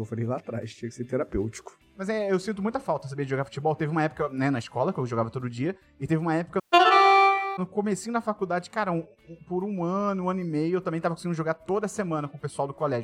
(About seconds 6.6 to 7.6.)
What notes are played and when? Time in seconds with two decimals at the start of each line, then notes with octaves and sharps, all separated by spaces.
6.73 F4
6.79 F#4
6.85 A4
6.91 G4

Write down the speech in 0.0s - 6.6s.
Eu falei lá atrás, tinha que ser terapêutico. Mas é, eu sinto muita falta, saber de jogar futebol. Teve uma época, né, na escola, que eu jogava todo dia, e teve uma época